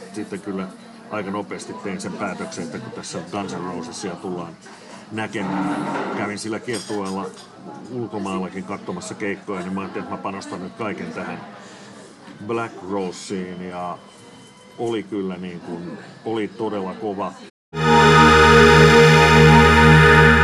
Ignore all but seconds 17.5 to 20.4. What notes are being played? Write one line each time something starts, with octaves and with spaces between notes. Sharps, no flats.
D#2 G#4 A#4 D#6 F#6 A6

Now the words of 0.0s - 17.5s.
sitten kyllä aika nopeasti tein sen päätöksen, että kun tässä Guns N' Rosesia tullaan näkemään. Kävin sillä kiertueella ulkomaallakin katsomassa keikkoja, niin mä ajattelin, että mä panostan nyt kaiken tähän Black Roseen ja oli kyllä niin kuin, oli todella kova